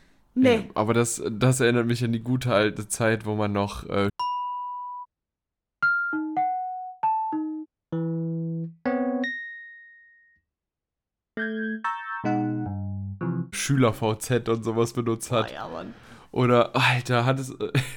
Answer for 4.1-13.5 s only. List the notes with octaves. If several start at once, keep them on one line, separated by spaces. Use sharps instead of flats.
B5
F6
D#4
F#5
A5
D#4
E3
B3 C4 C#5
A#6
A3 G6 G#6
A#5 C#6 E6 G6 A6
B2 G#3 D#4 F#5
G2
C3 E3 F3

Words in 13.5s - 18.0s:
Schüler-VZ und sowas benutzt hat. ja, Mann. Oder, Alter, hat es.